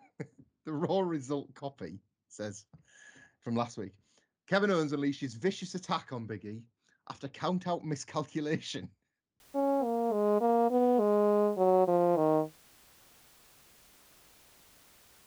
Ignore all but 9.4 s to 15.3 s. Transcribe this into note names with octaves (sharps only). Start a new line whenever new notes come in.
C#4
A#3
G#3
A#3
B3
G#3
F#3
F3
D#3